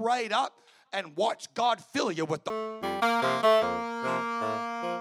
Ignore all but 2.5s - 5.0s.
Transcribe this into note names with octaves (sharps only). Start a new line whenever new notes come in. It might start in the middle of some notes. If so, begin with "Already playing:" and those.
Already playing: A3
F2 G3
A#3
C3 F3 A#3
A3
F2 A#3
C3 F3
A2
F3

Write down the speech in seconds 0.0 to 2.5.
right up and watch God fill you with the